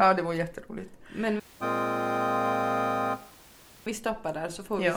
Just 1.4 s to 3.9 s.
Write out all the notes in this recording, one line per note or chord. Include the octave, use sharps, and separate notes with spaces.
A#2 G#3 C4 F4 G5 D#6